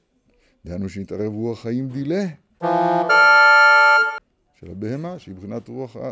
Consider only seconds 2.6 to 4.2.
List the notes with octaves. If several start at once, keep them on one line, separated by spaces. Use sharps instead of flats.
E3 F3
A4 D5 F6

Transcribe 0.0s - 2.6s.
דהיינו שנתערב רוח חיים דילה